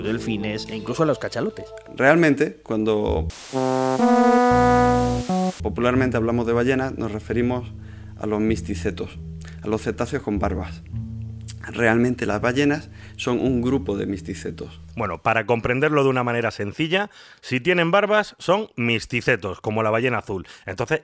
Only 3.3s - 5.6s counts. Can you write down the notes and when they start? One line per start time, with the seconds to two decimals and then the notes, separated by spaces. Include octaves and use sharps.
3.54 C3
3.99 A#3 B3
4.50 A#1
5.29 F#3